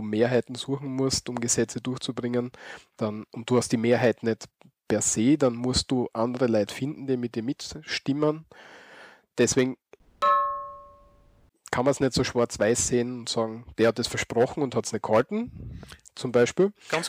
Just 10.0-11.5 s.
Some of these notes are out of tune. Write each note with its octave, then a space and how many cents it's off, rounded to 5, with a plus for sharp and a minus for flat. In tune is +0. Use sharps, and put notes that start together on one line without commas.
D5 -40 C#6 -40 E6 -25